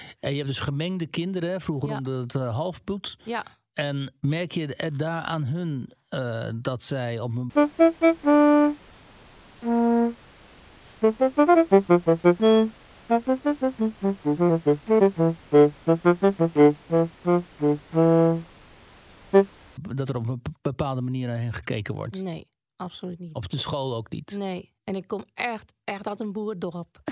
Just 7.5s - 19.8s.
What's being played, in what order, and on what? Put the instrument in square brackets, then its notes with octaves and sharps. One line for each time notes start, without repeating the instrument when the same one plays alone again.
[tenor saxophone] D4
E4
E4
D4
A#3
A3
C4
D4
F4
E4
G3
F3
E3
F3
A3
A#3
C4
D4
C4
A3
G3
D3
F3
E3
D3
A3
G3
E3
D3
E3
F3
G3
E3
D3
E3
F3
D3
E3
G3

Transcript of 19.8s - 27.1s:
dat er op een bepaalde manier naar hen gekeken wordt? nee, absoluut niet. Op de school ook niet. Nee. En ik kom echt, echt uit een boerdorp.